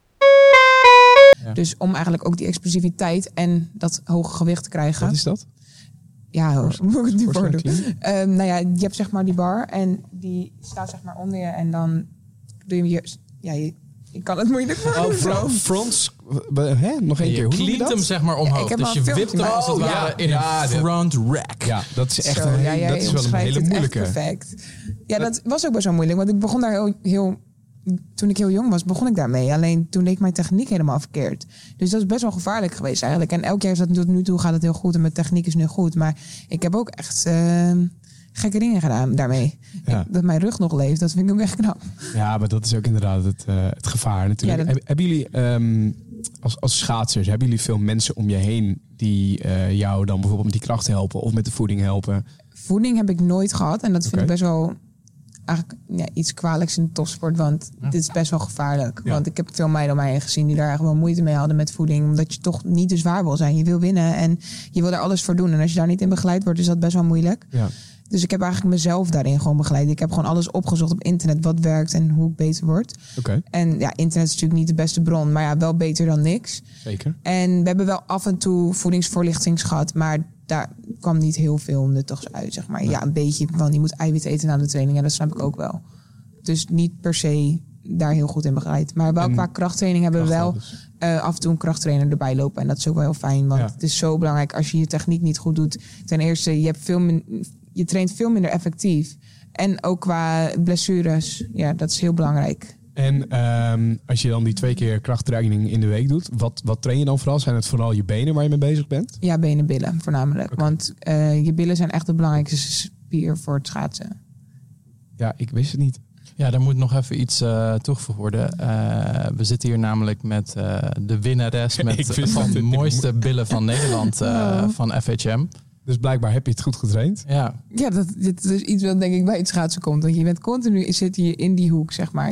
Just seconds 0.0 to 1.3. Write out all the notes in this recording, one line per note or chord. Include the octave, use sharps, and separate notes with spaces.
C#5
C5
B4
C#5